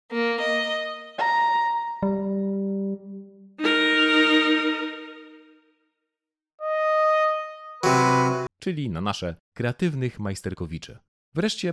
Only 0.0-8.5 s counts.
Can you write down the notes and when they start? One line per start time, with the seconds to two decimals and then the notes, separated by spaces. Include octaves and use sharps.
0.11 A#3
0.40 D#5
1.18 A#5
2.03 G3
3.59 D#4 A#4
6.61 D#5
7.83 C3 F#3 B4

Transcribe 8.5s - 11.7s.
czyli na nasze kreatywnych majsterkowiczy. Wreszcie